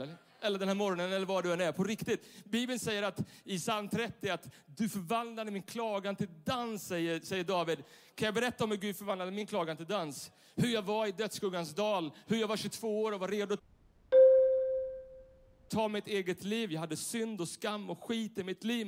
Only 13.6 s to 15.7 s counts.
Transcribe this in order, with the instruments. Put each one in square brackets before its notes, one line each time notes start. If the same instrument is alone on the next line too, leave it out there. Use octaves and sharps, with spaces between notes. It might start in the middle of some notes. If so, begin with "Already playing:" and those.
[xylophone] C5